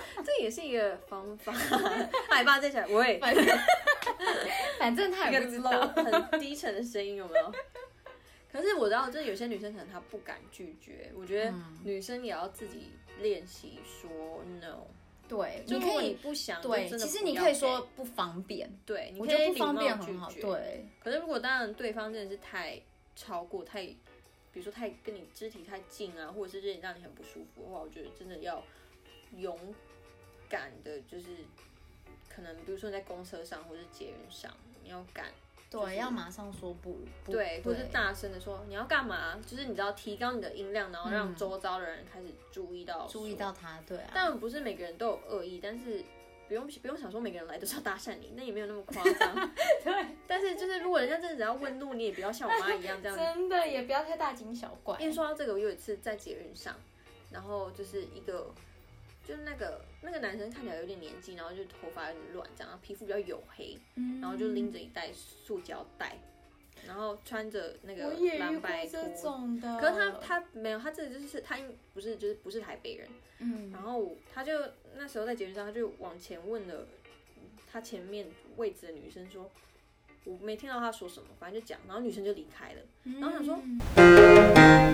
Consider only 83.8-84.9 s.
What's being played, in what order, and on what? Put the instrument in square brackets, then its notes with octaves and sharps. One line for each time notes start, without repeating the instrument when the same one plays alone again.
[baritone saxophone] F3 [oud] G3
[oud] G#3
G#3
[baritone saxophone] D#3 [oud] C4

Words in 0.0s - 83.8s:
这也是一个方法。你 爸在讲，喂，反正他也不知道，很低沉的声音有没有？可是我知道，就是有些女生可能她不敢拒绝。我觉得 女生也要自己练习说 no。对，你可以不想对，其实你可以说不方便。对，你可以不方便很好。对。可是如果当然对方真的是太超过太，比如说太跟你肢体太近啊，或者是让你很不舒服的话，我觉得真的要勇敢的，就是可能比如说你在公车上或者捷运上，你要敢。对，要马上说不，对，或是大声的说你要干嘛？就是你知道提高你的音量，然后让周遭的人开始注意到，注意到他。对啊，但不是每个人都有恶意，但是不用不用想说每个人来都是要搭讪你，那也没有那么夸张。对，但是就是如果人家真的只要问路，你也不要像我妈一样这样， 真的也不要太大惊小怪。因为说到这个，我有一次在捷运上，然后就是一个。就是那个那个男生看起来有点年纪，然后就头发有点乱，这样，皮肤比较黝黑，然后就拎着一袋塑胶袋，然后穿着那个蓝白的，可是他他没有，他这就是他不是就是不是台北人，嗯，然后他就那时候在节目上，他就往前问了他前面位置的女生说，我没听到他说什么，反正就讲，然后女生就离开了，然后想说，